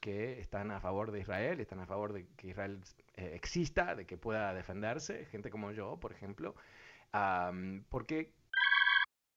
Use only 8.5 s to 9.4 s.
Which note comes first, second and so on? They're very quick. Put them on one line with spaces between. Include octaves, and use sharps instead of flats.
G6 B5 G#6 C#6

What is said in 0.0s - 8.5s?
que están a favor de Israel, están a favor de que Israel eh, exista, de que pueda defenderse, gente como yo, por ejemplo, porque